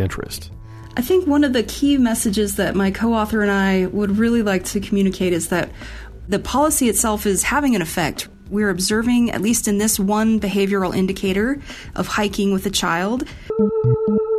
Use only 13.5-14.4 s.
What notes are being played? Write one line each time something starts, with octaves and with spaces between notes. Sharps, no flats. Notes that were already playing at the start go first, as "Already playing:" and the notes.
Already playing: A4
G#3
B2
G#3